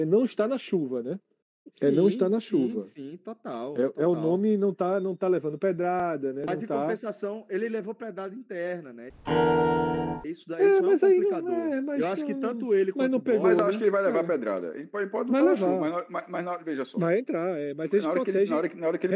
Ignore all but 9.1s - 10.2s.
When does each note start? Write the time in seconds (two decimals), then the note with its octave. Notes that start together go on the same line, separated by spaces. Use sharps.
9.27 E2 D3 A#4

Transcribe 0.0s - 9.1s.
não estar na chuva, né? É não estar na sim, chuva. Sim, total. É, é o total. nome não tá, não tá levando pedrada, né? Mas não em tá... compensação, ele levou pedrada interna, né?